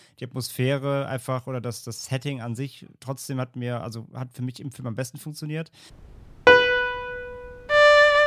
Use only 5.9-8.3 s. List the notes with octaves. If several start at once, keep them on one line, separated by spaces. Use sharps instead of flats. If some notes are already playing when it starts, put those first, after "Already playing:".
B4
D5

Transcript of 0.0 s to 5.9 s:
die Atmosphäre einfach oder das, das Setting an sich, trotzdem hat mir, also hat für mich im Film am besten funktioniert.